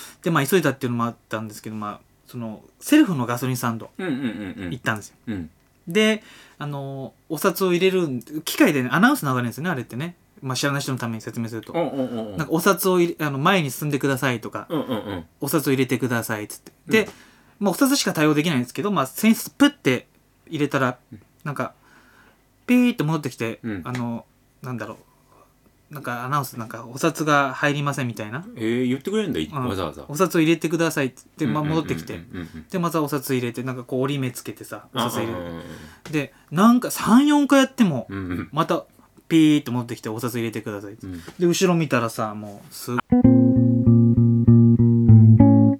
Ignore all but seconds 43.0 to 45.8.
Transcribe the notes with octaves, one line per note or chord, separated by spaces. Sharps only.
B3
A#2 C4
A#2
A#2
A#2
A#2
A#2
A2
A2 C#4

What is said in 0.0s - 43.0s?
で、まあ、急いだっていうのもあったんですけど、まあ、その、セルフのガソリンスタンドうんうんうんうん。行ったんですよ。うん。で、あの、お札を入れる、機械でね、アナウンス流れるんですよね、あれってね。まあ、知らない人のために説明すると。なんか、お札を入れ、あの、前に進んでくださいとか。お札を入れてくださいっつって。で、まあ、お札しか対応できないんですけど、まあ、センスプッて入れたら、なんか、ピーって戻ってきて、うんあの、なんだろう。なんかアナウンス、なんかお札が入りませんみたいな。えー、言ってくれるんだ、いうんわざわざ。お札を入れてくださいって言って、まあ、戻ってきて。で、またお札入れて、なんかこう折り目つけてさ、おうん。札入れて。で、なんか3、4回やっても、また、ピーって戻ってきて、お札入れてくださいって。うん。で、後ろ見たらさ、もう、すごい。